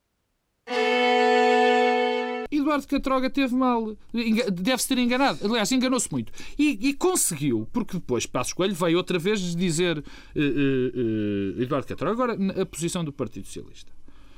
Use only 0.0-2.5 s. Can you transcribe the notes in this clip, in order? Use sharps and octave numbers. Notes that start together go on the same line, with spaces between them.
B3 A4